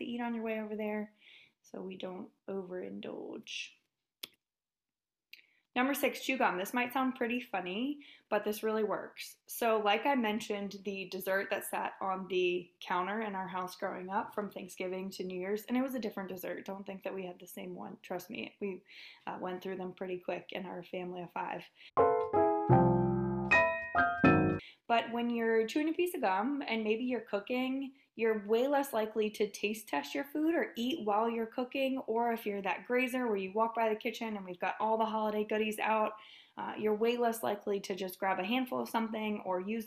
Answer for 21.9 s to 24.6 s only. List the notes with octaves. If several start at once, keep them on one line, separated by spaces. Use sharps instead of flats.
A4 B4 F5 C6
E4 G#4
C2 F3 G3 G5
E5 B5 A#6 D#7
F5 D#6 F6 G6
G#1 F#2 D#3 E6 A6 D#7